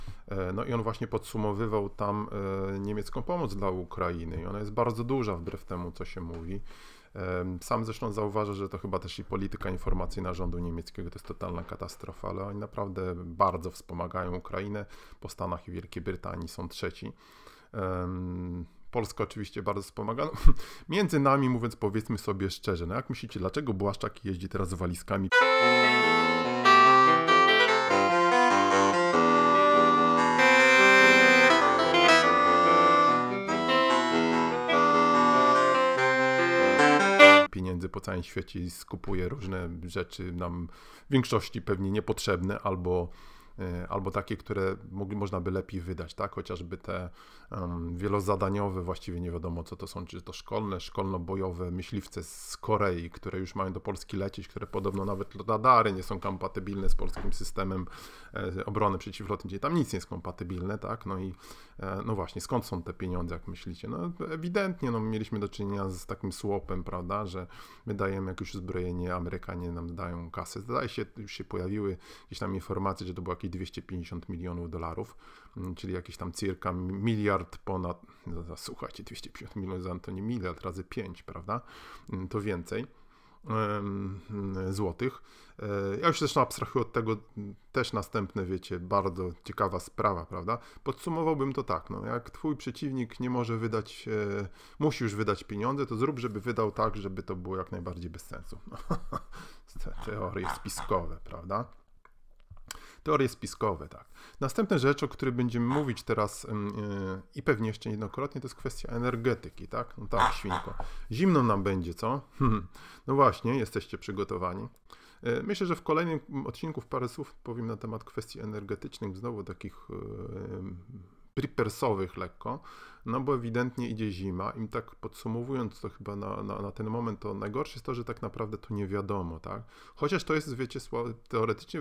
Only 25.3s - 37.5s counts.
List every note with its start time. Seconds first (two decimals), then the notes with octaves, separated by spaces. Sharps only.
25.32 B4
25.40 C4 A4
25.61 B2
25.82 A3
26.02 E2
26.22 C4
26.44 B2
26.64 A3 G4
26.85 C3
27.06 E3
27.26 F2 G4
27.47 A3 G4
27.58 B4
27.67 C3 A4
27.88 G2 F4
28.09 F3
28.30 B3
28.50 G2
28.71 G2
28.92 F3
29.13 E2 D4
29.33 B2
29.54 G3
29.75 E2
29.95 E2
30.16 B2
30.36 B3 C4
30.57 C3
30.78 G3
30.99 E2
31.19 B3
31.40 C3
31.49 E4
31.61 F2 D4
31.77 E3 E4
31.92 F4
32.03 B3 E4
32.23 F2 D4
32.44 F2
32.64 E3
32.85 C4
33.06 B2
33.27 G3
33.47 E2 E4
33.68 C4
33.88 B2
34.09 E2
34.29 B2
34.50 B3
34.67 E4
34.71 E2 D4
34.92 E2
35.13 B2
35.33 C3
35.54 F3
35.74 C4
35.95 C3 C4
36.16 C3
36.36 F3
36.58 G2
36.78 D3
36.99 G3
37.19 G2 D4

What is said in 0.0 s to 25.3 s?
E, no i on właśnie podsumowywał tam e, niemiecką pomoc dla Ukrainy. I ona jest bardzo duża wbrew temu, co się mówi. Sam zresztą zauważa, że to chyba też i polityka informacyjna rządu niemieckiego to jest totalna katastrofa, ale oni naprawdę bardzo wspomagają Ukrainę. Po Stanach i Wielkiej Brytanii są trzeci. Polska oczywiście bardzo wspomaga. No, między nami mówiąc, powiedzmy sobie szczerze, no jak myślicie, dlaczego Błaszczak jeździ teraz z walizkami